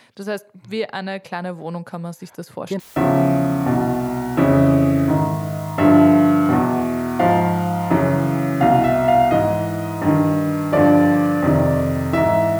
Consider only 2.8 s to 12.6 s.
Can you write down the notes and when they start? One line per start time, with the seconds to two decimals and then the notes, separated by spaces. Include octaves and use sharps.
2.96 E2 C#3 F3 E5
3.66 C2 B2
4.37 F2 C#3 E3 E5
5.08 G#2 D#3
5.78 G2 D3 F3 E5
6.49 E2 B2
7.19 G#2 F3 F5
7.90 F#2 C#3 E3
8.60 C2 B2 F5
8.84 E5
9.08 F5
9.31 G#2 E3 D#5
10.02 G2 D#3
10.72 G2 D3 F3 D5
11.42 F2 C3 D#3
12.13 G#2 E3 E5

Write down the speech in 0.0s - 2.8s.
Das heißt, wie eine kleine Wohnung kann man sich das vorstellen.